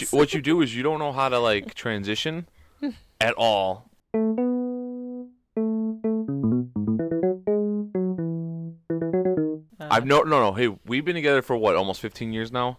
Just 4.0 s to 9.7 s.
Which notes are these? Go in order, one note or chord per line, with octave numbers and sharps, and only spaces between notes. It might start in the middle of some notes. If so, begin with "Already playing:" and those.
A3
B3
A3
A3
C#3
A2
B2
G#2
A2
E3
E3
F#3
G#3
F#3
E3
E3
E3
F#3
F#3
D#3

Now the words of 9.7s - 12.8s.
Uh. I've no, no, no. Hey, we've been together for what, almost 15 years now.